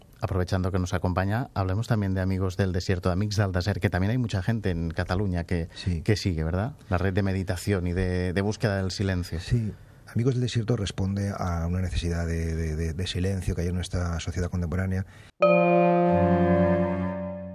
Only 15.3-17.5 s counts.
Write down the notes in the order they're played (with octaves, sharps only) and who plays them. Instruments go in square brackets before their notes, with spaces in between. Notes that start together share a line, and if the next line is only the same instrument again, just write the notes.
[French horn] F3 [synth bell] D5
[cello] F#2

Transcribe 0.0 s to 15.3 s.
aprovechando que nos acompaña, hablemos también de Amigos del Desierto, de Amigos del Desert, que también hay mucha gente en Cataluña que, que sigue, ¿verdad? La red de meditación y de, búsqueda del silencio. Sí. Amigos del Desierto responde a una necesidad de, silencio que hay en nuestra sociedad contemporánea,